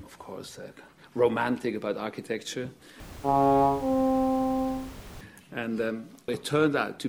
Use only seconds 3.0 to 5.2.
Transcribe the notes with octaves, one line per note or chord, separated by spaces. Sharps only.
C#3
C4